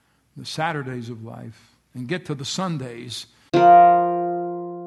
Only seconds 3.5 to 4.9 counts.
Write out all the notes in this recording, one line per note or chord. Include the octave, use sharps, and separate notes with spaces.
F3 A#4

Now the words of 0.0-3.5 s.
the Saturdays of life, and get to the Sundays,